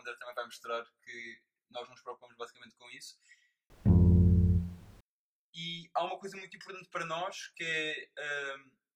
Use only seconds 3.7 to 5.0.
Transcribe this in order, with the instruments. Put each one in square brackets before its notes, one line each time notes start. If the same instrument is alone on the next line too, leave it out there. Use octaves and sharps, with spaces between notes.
[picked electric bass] G#1 F2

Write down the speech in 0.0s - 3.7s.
André também vai mostrar que nós nos preocupamos basicamente com isso.